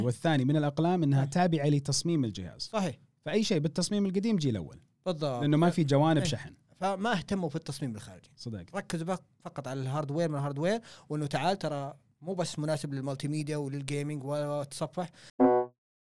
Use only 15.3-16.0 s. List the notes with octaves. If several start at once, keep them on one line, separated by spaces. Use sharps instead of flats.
B2 C4